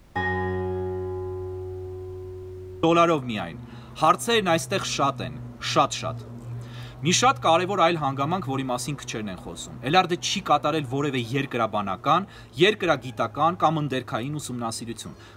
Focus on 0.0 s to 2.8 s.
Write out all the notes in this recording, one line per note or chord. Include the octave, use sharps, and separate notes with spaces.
F#2 G#5 A#6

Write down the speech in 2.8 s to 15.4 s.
դոլարով միայն։ Հարցերն այստեղ շատ են, շատ-շատ։ Մի շատ կարևոր այլ հանգամանք, որի մասին քչերն են խոսում։ Էլարդը չի կատարել որևէ երկրաբանական, երկրագիտական կամ ընդերքային ուսումնասիրություն։